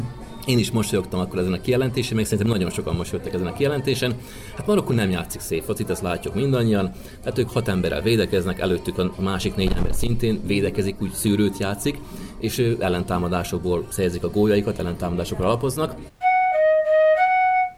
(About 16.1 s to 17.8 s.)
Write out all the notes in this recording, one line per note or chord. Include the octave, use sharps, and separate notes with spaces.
F#5
D#5
D#5
F#5